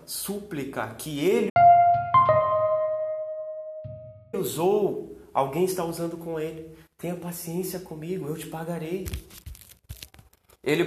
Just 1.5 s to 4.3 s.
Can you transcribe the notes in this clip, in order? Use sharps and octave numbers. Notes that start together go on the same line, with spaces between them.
F5
C6
D#5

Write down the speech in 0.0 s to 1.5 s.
súplica que ele